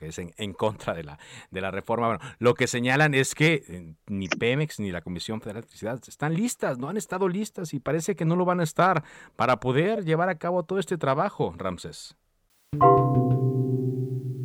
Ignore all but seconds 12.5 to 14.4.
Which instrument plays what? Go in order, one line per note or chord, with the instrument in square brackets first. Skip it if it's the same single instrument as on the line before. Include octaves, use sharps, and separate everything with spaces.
[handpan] D3
[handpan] C3 [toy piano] E4 G4 B4 F5 C6
[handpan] C3
B2
C3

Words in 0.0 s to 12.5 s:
Que dicen en contra de la, de la reforma. Bueno, lo que señalan es que eh, ni Pemex ni la Comisión Federal de Electricidad están listas, no han estado listas y parece que no lo van a estar para poder llevar a cabo todo este trabajo, Ramses.